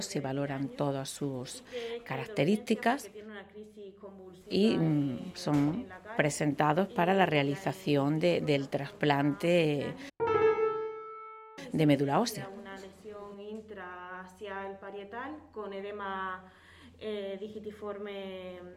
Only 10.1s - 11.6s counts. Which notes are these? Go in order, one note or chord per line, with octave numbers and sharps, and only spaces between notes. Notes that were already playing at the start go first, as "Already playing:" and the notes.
A#4
A4
G#4
A4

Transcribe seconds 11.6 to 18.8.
de médula ósea. Una lesión intracial parietal con edema eh, digitiforme